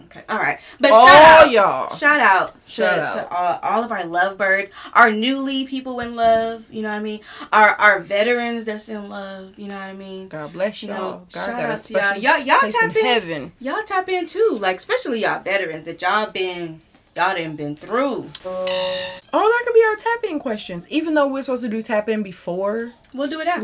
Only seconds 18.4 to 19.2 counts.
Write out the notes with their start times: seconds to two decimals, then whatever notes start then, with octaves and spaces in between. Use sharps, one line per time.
18.45 F#3
18.68 A#5 B5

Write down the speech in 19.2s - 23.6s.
Oh, that could be our tap in questions. Even though we're supposed to do tap in before We'll do it after.